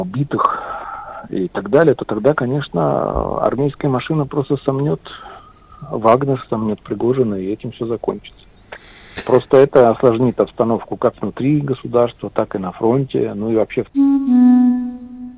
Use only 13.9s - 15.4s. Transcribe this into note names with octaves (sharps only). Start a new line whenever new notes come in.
C#4
B3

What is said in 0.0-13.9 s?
убитых и так далее, то тогда, конечно, армейская машина просто сомнет Вагнер, сомнет Пригожина, и этим все закончится. Просто это осложнит обстановку как внутри государства, так и на фронте, ну и вообще в